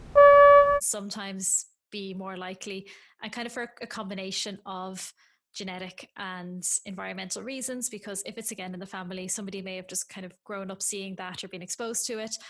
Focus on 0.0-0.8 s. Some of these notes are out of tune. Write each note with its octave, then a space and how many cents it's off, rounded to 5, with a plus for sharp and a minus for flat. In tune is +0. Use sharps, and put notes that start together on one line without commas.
D5 -45